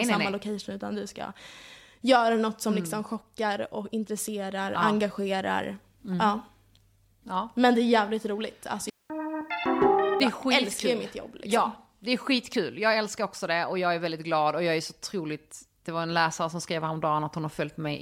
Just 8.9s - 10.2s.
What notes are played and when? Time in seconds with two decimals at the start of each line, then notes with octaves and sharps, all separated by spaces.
9.10 D#4
9.50 F5 A5
9.66 C4 E4 F#4
9.82 G4 G#4
9.99 D#5